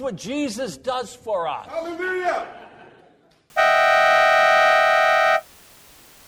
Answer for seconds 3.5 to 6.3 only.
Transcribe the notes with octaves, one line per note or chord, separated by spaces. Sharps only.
D#5 E5 F#5 G5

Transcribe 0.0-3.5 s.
what Jesus does for us. Hallelujah.